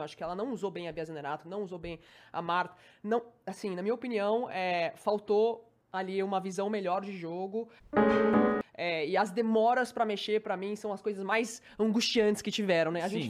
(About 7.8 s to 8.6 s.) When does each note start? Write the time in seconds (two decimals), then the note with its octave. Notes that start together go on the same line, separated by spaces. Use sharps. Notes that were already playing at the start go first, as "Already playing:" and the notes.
7.93 D4
7.97 G#3 A3 C#4
8.15 A3 C#4
8.33 G#3 B3 D4